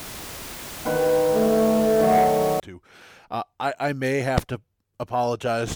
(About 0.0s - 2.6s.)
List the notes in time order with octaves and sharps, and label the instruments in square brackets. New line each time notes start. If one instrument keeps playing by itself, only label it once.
[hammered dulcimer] D#3 B4 G5
[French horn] A3
[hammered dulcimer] D#3 F#3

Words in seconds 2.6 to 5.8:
to, uh, I, I may have to apologize